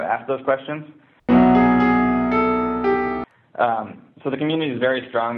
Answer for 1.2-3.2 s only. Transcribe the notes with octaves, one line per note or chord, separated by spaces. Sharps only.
C2 B2 F#3 B3 F#4
G#4
G#4
A4
G4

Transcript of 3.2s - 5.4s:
Um, so the community is very strong.